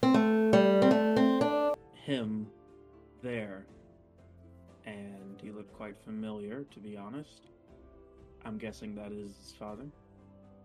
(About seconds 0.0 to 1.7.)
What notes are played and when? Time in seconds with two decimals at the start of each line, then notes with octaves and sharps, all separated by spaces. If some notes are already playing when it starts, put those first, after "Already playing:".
0.03 C4
0.14 A3
0.53 G3
0.82 C4
0.91 A3
1.16 C4
1.41 D4